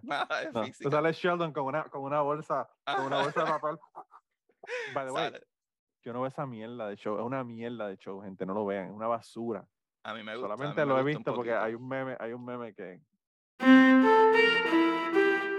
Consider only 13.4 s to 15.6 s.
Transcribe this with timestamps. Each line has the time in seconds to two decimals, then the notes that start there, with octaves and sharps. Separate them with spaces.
13.62 C4
14.03 A4
14.34 A#4
14.67 E4
15.14 G4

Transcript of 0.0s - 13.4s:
Nada de física. Te sale Sheldon con una, con una bolsa, con una bolsa de papel. By the way, yo no veo esa mierda de show, es una mierda de show, gente, no lo vean, es una basura. A mí me gusta. Solamente lo he visto porque hay un meme, hay un meme que,